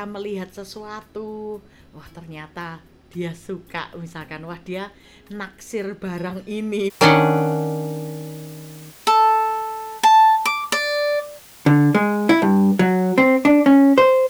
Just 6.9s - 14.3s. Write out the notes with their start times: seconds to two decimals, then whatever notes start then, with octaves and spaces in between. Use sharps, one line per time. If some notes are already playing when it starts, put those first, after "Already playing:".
7.01 D#3 C#4 D4 D5 D#5 F#5
9.07 A4
10.03 A5
10.45 D6
10.72 D5
11.66 D3
11.95 G#3
12.29 E4
12.42 G2
12.79 F#3
13.18 C4
13.45 D4
13.66 C#4
13.98 C5